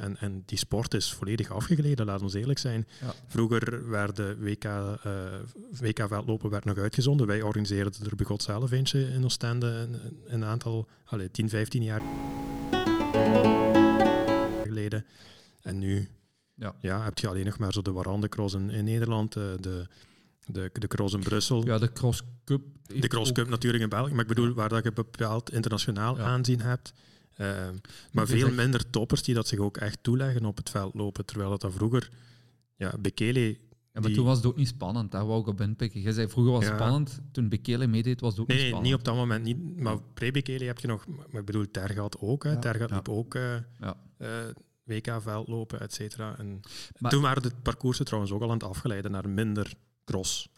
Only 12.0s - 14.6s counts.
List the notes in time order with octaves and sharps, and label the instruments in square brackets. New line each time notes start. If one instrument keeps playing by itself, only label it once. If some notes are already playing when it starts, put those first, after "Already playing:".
Already playing: [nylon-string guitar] D2 C#3 E3
F#4
E4
D4
A2 F#3 A3 C#4
A3
B3
A3 C#4
C#4 E4
G4
D4 F#4
C#4 E4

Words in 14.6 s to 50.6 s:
geleden. En nu ja. Ja, heb je alleen nog maar zo de Warande in, in Nederland, de de, de cross in Brussel. Ja, de cross cup. De cross cup natuurlijk in België, maar ik bedoel waar dat je bepaald internationaal aanzien hebt. Uh, maar veel minder toppers die dat zich ook echt toeleggen op het veld lopen. Terwijl dat, dat vroeger, ja, Bekele. Ja, maar toen was het ook niet spannend, dat wou ik op inpikken. Je zei vroeger was het spannend, toen Bekele meedeed was het ook nee, niet spannend. Nee, niet op dat moment. Niet, maar pre-Bekele heb je nog, maar ik bedoel, Tergat ook. Hè. Tergat liep ook uh, WK-veldlopen, et cetera. En toen waren de parcoursen trouwens ook al aan het afgeleiden naar minder cross.